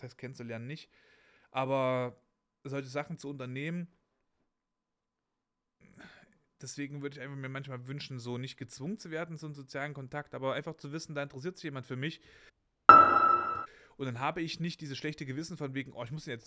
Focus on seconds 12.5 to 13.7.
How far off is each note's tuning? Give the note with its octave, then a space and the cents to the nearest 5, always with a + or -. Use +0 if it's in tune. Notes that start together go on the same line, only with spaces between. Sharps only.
E6 -5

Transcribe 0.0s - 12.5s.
heißt kennenzulernen nicht, aber solche Sachen zu unternehmen, deswegen würde ich einfach mir manchmal wünschen, so nicht gezwungen zu werden, so einen sozialen Kontakt, aber einfach zu wissen, da interessiert sich jemand für mich.